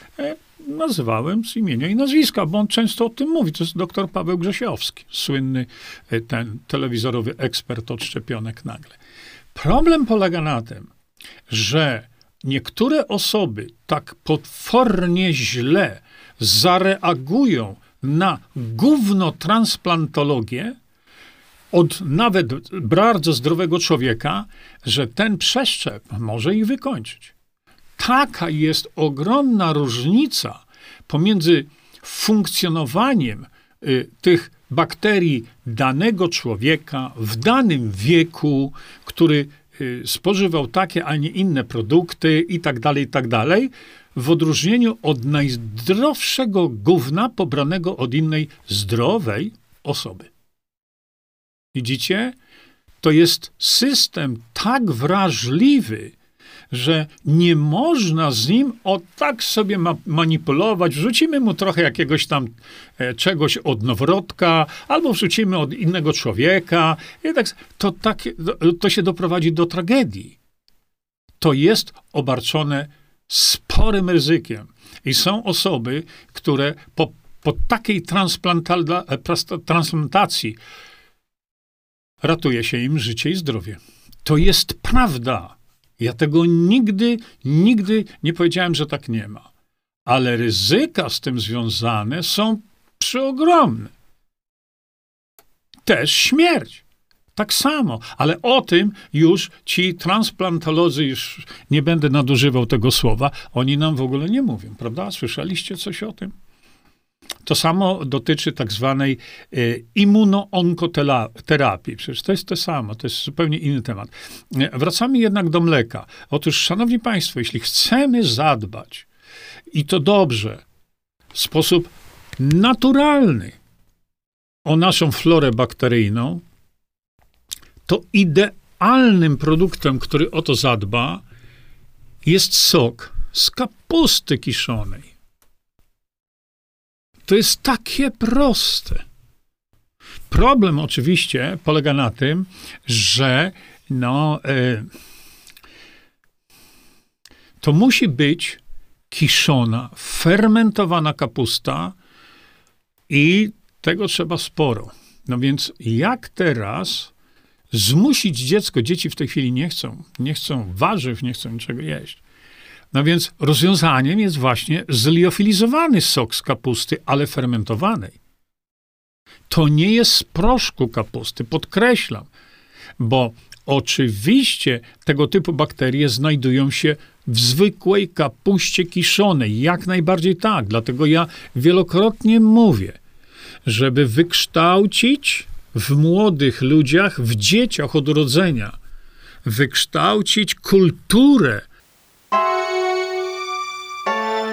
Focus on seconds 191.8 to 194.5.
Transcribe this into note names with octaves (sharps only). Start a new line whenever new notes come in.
F#4 G#4 E5 C6 C#7
D6
A3 C#5 F5 A5 A6